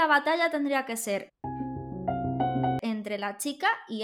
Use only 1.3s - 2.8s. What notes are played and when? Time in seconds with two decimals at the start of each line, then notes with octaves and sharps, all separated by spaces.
1.44 C2 G#5
1.60 C4
1.76 C2
1.92 F#3
2.08 C2 F5
2.24 C2
2.40 C4 F#5
2.55 C3
2.63 F#5